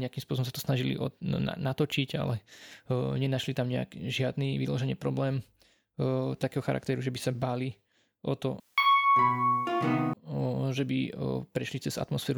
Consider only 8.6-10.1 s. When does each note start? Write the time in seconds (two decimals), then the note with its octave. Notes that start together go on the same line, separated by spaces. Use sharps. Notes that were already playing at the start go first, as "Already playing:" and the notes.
8.78 C#6
9.16 B2 B5
9.67 F4
9.80 C3 D#3 B3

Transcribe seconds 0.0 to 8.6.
nejakým spôsobom sa to snažili od, na, natočiť, ale uh, nenašli tam nejak, žiadny vyloženie problém uh, takého charakteru, že by sa báli o to,